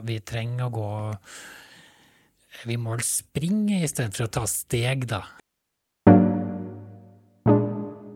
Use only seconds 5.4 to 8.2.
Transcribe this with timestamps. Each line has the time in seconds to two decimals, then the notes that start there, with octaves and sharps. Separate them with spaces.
6.07 G#2 F#3 A#3 D4
7.46 A#2 G#3 D4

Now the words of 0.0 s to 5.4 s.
Vi trenger å gå Vi må springe istedenfor å ta steg, da,